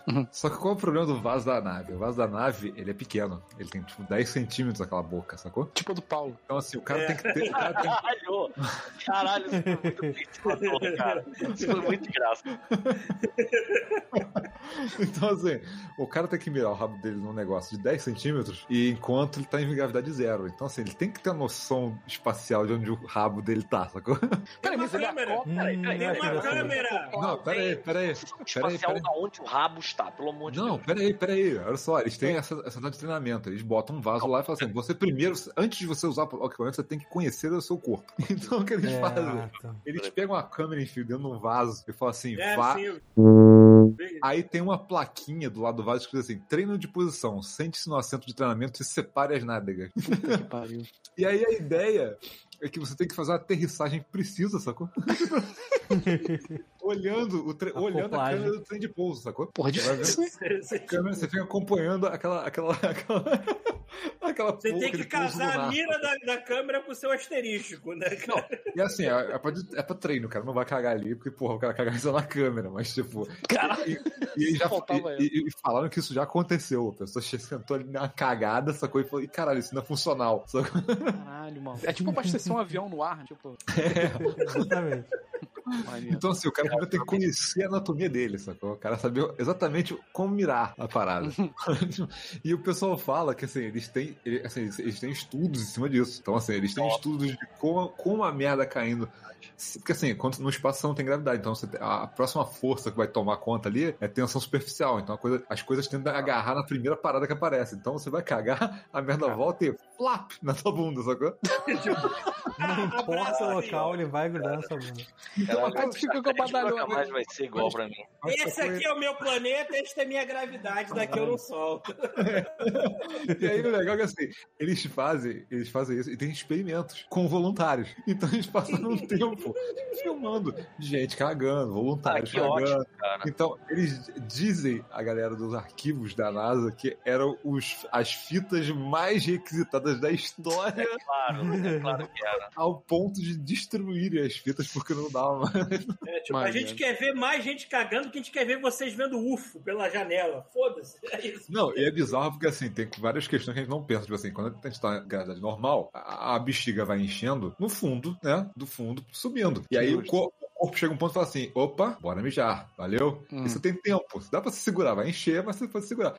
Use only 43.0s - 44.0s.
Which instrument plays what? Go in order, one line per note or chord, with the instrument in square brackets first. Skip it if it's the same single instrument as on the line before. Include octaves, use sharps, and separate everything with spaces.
[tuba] A2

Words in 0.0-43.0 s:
Uhum. Só que qual é o problema do vaso da nave? O vaso da nave, ele é pequeno. Ele tem, tipo, 10 centímetros aquela boca, sacou? Tipo do Paulo. Então, assim, o cara tem que ter. O cara tem Caralho! Caralho, isso foi muito pensador, cara. Isso foi muito engraçado. Então, assim, o cara tem que mirar o rabo dele num negócio de 10 centímetros e enquanto ele tá em gravidade zero. Então, assim, ele tem que ter a noção espacial de onde o rabo dele tá, sacou? Peraí, mas ele câmera. Acopla Peraí, peraí, Tem uma câmera! Não, peraí, peraí. Peraí, Espacial peraí. da onde o rabo está, pelo amor de Não, Deus. peraí, peraí. Olha só, eles têm essa, essa data de treinamento. Eles botam um vaso lá e falam assim: você primeiro, antes de você usar o equipamento, você tem que conhecer o seu corpo. Então o que eles É, fazem? então. Eles pegam a câmera e enfiam dentro de um vaso e falam assim: É, vá.